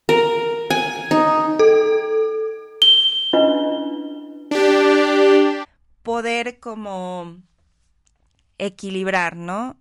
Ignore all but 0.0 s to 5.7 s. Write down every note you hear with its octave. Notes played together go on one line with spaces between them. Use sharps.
A#4
G#5
D#4
A4
G7
C#4 D4 E4 F4 B4 D#5
D4 G4